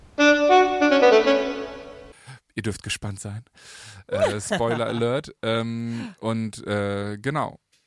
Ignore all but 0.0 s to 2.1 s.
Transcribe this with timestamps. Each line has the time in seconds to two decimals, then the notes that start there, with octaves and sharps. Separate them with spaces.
0.20 D4
0.51 F#4
0.81 D4
0.91 C#4
1.02 B3
1.12 A3
1.26 C#4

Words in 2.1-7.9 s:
Ihr dürft gespannt sein. Äh, Spoiler Alert. Ähm, und äh, genau.